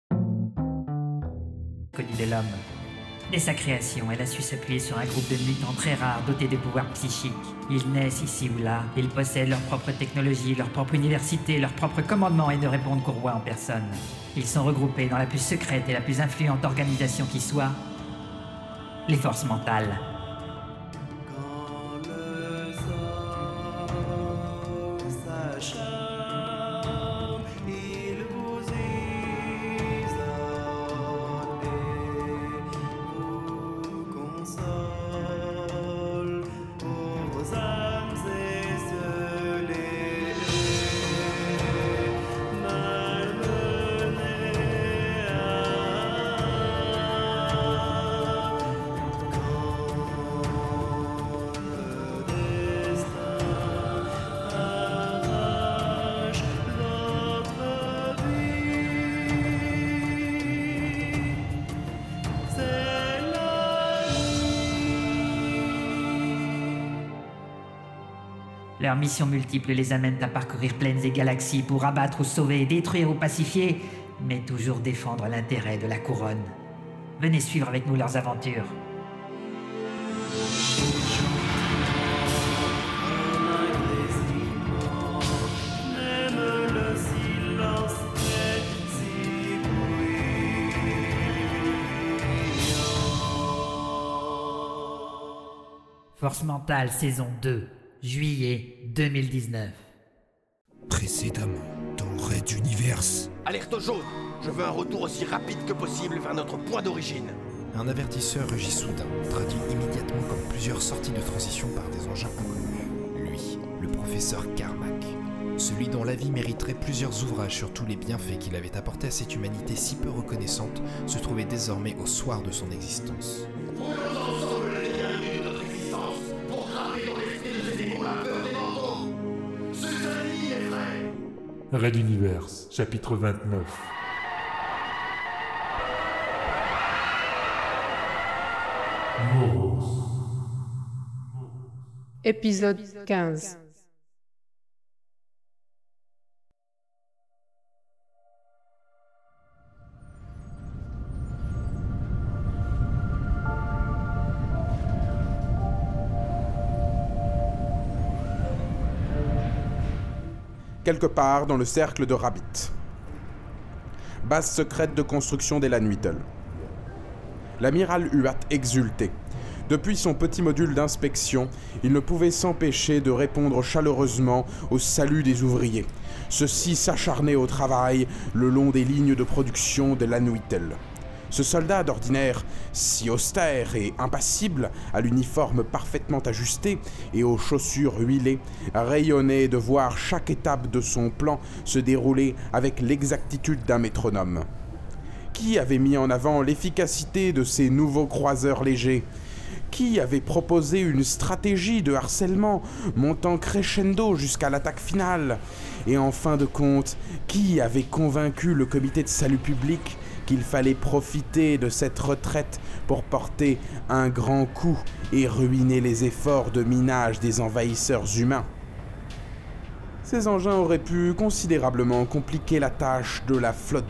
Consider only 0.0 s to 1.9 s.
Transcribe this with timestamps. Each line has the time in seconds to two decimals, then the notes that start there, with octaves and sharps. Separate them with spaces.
0.11 A2 F3 F#3 A3
0.56 C#2 D#3 C4
0.88 D3
1.22 D#1 E2